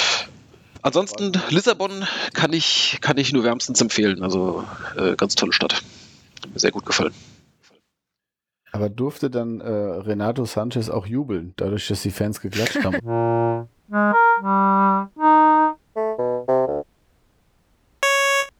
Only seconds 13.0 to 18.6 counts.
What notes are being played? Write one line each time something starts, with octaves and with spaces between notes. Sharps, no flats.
A#2
G#3
A#4
G3
D#4
A3
B2
C3
D2
C#5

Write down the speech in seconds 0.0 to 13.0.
Ansonsten, Lissabon kann ich, kann ich nur wärmstens empfehlen. Also äh, ganz tolle Stadt. Mir sehr gut gefallen. Aber durfte dann äh, Renato Sanchez auch jubeln, dadurch, dass die Fans geklatscht haben?